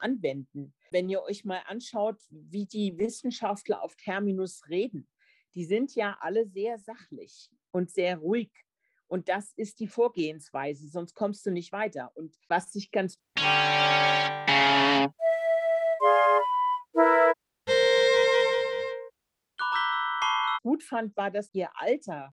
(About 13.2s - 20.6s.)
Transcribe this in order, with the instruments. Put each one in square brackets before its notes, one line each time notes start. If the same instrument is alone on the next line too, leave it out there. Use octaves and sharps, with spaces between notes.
[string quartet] D3 G3 [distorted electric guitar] C#4
[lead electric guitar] C#3 [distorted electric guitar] A3 A#4
[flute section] E5
G#4 D5 F5 C6
B5
E4 A#4 B4
[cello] A#4 C5
[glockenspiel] A#5 B5 D6 F#6 G7
A#5 D6 E6 G6 B6 G7
E6
A5 B5 C#6 D6 C7 G7
E6 F#6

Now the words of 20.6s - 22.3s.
gut fand, war, dass ihr Alter